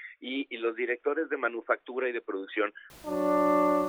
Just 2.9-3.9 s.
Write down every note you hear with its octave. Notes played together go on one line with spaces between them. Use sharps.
F#3 D4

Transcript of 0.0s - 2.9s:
y, y los directores de manufactura y de producción